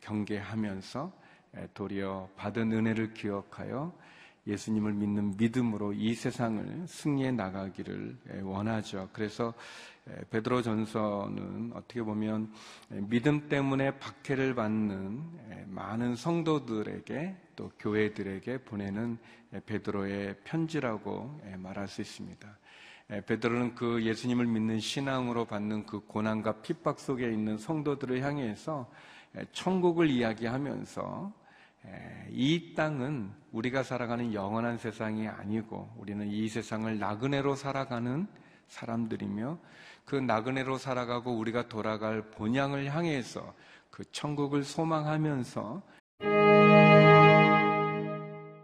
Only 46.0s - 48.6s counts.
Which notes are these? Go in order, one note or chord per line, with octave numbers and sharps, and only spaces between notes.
D#3 G#3 G#4 D#5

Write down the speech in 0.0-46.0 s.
경계하면서 예, 도리어 받은 은혜를 기억하여 예수님을 믿는 믿음으로 이 세상을 승리해 나가기를 예, 원하죠. 그래서 예, 베드로 전서는 어떻게 보면 예, 믿음 때문에 박해를 받는 예, 많은 성도들에게 또 교회들에게 보내는 예, 베드로의 편지라고 예, 말할 수 있습니다. 예, 베드로는 그 예수님을 믿는 신앙으로 받는 그 고난과 핍박 속에 있는 성도들을 향해서 예, 천국을 이야기하면서 예, 이 땅은 우리가 살아가는 영원한 세상이 아니고 우리는 이 세상을 나그네로 살아가는 사람들이며 그 나그네로 살아가고 우리가 돌아갈 본향을 향해서 그 천국을 소망하면서